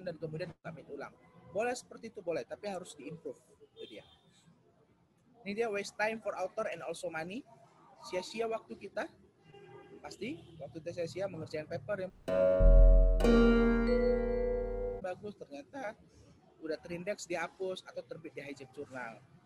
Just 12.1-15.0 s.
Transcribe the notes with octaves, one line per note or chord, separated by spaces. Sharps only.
F#2
E1
G2 A#3
B4